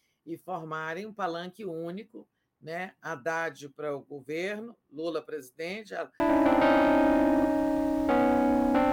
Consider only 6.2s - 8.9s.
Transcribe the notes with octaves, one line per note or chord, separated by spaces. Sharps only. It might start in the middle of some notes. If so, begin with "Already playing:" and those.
Already playing: D4 E4
C#4 D#4
C4 D4
C#4 D#4
B3 C#4
C4 D4